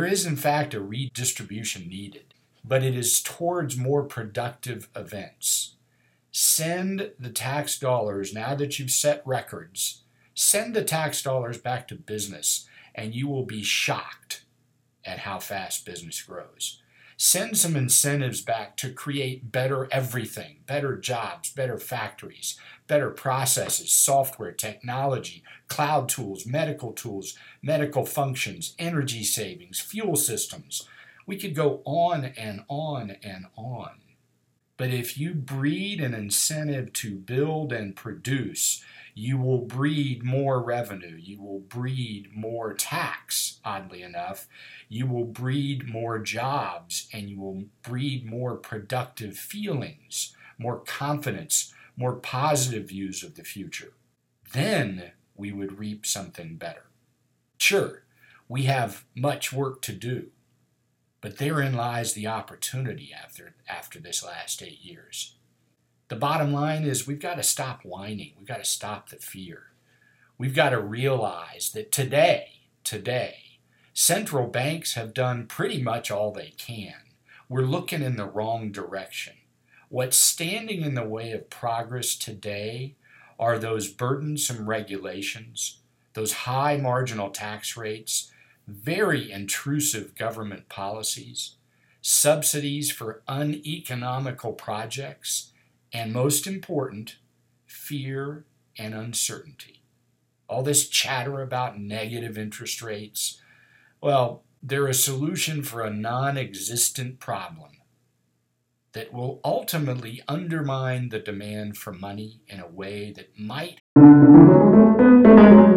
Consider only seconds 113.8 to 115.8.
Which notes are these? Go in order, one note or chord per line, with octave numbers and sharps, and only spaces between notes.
D3
D3
E3
F#3
G#3
A3
B3
A3
G#3
F#3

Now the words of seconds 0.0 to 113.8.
is, in fact, a redistribution needed, but it is towards more productive events. Send the tax dollars, now that you've set records, send the tax dollars back to business, and you will be shocked at how fast business grows send some incentives back to create better everything, better jobs, better factories, better processes, software, technology, cloud tools, medical tools, medical functions, energy savings, fuel systems. We could go on and on and on. But if you breed an incentive to build and produce, you will breed more revenue. You will breed more tax, oddly enough. You will breed more jobs and you will breed more productive feelings, more confidence, more positive views of the future. Then we would reap something better. Sure, we have much work to do. But therein lies the opportunity after, after this last eight years. The bottom line is we've got to stop whining. We've got to stop the fear. We've got to realize that today, today, central banks have done pretty much all they can. We're looking in the wrong direction. What's standing in the way of progress today are those burdensome regulations, those high marginal tax rates, very intrusive government policies, subsidies for uneconomical projects, and most important, fear and uncertainty. All this chatter about negative interest rates, well, they're a solution for a non existent problem that will ultimately undermine the demand for money in a way that might